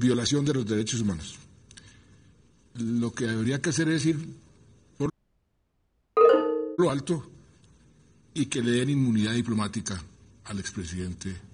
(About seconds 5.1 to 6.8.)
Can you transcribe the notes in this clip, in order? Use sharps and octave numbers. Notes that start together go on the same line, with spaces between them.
D#4 A4 A#4 C5 D#5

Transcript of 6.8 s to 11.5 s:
lo alto y que le den inmunidad diplomática al expresidente